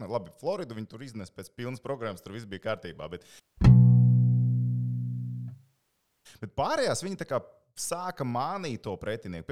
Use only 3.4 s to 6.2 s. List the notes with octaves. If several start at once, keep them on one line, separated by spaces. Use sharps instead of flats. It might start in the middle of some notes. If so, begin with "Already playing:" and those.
B2 F#3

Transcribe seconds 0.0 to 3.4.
No, labi, Floridu viņi tur iznes pēc pilnas programmas, tur viss bija kārtībā, bet,